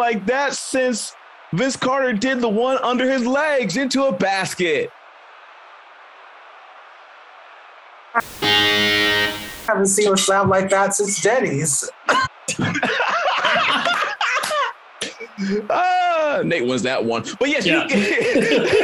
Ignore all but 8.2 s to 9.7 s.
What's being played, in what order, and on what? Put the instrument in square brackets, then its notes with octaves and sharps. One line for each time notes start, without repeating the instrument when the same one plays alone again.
[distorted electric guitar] D#4 G#4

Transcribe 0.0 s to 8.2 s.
like that since Vince Carter did the one under his legs into a basket. I